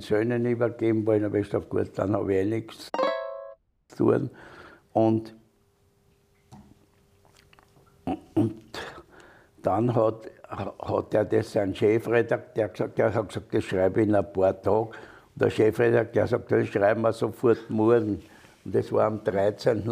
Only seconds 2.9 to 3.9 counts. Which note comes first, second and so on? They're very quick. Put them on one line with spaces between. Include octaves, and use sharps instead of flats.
A#5 C5 C#5 E5